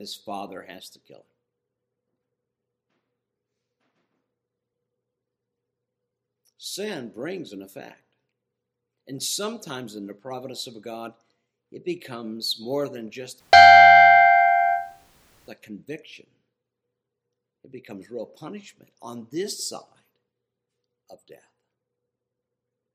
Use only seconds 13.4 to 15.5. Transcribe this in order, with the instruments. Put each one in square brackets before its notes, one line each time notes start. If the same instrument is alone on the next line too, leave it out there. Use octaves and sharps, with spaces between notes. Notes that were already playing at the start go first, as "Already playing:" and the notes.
[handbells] F5 G5 G6 C7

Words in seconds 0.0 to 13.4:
his father has to kill him. Sin brings an effect. And sometimes in the providence of God, it becomes more than just